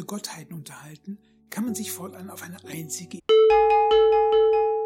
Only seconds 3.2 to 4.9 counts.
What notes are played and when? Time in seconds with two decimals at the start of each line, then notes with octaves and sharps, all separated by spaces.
3.29 A4
3.50 G#5
3.70 G#5
3.91 A4
4.12 G#5
4.32 A4
4.53 G#5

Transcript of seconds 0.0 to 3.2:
Gottheiten unterhalten, kann man sich fortan auf eine einzige